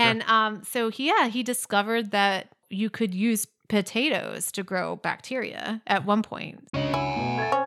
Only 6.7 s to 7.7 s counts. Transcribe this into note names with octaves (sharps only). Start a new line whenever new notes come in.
C#2 F#3 C#4 D4 D#5 F#7
E4 F#5 G#5
B2 A3
A3 G#6 A6
C4 C#4